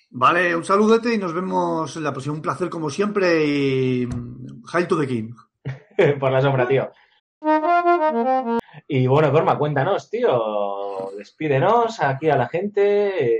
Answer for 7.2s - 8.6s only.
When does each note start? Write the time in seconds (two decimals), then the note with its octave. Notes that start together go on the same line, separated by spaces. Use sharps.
7.45 D#4
7.60 D#4
7.64 F4
7.84 F4
7.97 D#4
8.10 A#3
8.22 C4
8.42 A#3